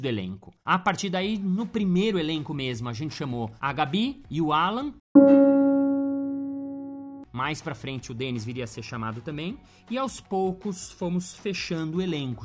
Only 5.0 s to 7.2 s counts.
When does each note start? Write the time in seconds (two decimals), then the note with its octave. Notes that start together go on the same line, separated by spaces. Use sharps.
5.15 C#4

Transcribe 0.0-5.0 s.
do elenco. A partir daí, no primeiro elenco mesmo, a gente chamou a Gabi e o Alan.